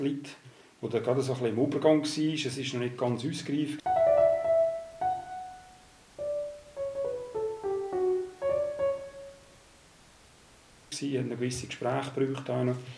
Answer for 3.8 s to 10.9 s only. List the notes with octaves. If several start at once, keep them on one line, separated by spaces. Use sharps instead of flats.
F#5
E5
D5
E5
E5
F#5
D5
C#5
C#5
B4
A4
G4
F#4
C#5
D5
C#5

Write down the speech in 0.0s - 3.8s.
liegt, wo da gerade so ein bisschen im Übergang war. Es war noch nicht ganz ausgereift,